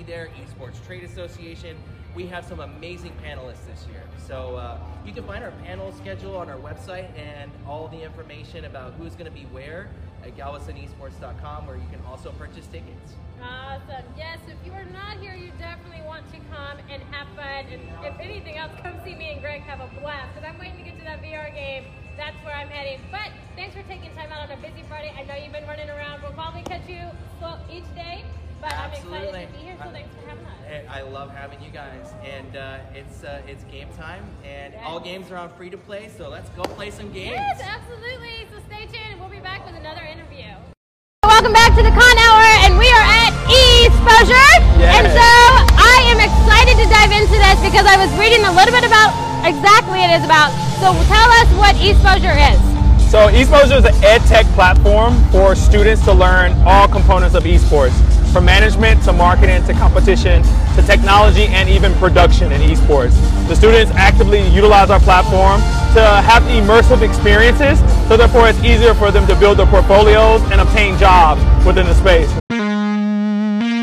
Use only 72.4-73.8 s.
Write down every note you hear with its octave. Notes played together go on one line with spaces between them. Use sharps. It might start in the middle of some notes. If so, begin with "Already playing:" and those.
A#3
G#3
A#3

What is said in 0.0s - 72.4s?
there, Esports Trade Association. We have some amazing panelists this year. So uh, you can find our panel schedule on our website and all the information about who's going to be where at galvestonesports.com, where you can also purchase tickets. Awesome. Yes, if you are not here, you definitely want to come and have fun. And if anything else, come see me and Greg have a blast. Because I'm waiting to get to that VR game. That's where I'm heading. But thanks for taking time out on a busy Friday. I know you've been running around. We'll probably catch you each day. But I'm excited Absolutely. to be here. So thanks for having us. I love having you guys, and uh, it's uh, it's game time, and all games are on free to play. So let's go play some games. Yes, absolutely. So stay tuned. We'll be back with another interview. Welcome back to the Con Hour, and we are at eSposure. Yes. And so I am excited to dive into this because I was reading a little bit about exactly what it is about. So tell us what eSposure is. So eSposure is an ed tech platform for students to learn all components of esports, from management to marketing to competition to technology and even production in esports. The students actively utilize our platform to have immersive experiences, so therefore it's easier for them to build their portfolios and obtain jobs within the space.